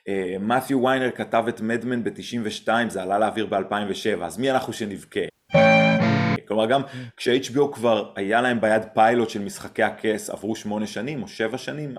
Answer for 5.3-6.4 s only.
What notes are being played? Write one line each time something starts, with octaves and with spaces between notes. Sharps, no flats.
E3 A3 C#5 G5
A2 C#3 F3 B4 F5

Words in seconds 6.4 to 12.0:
כלומר, גם כש-HBO כבר היה להם ביד פיילוט של משחקי הכס, עברו שמונה שנים או שבע שנים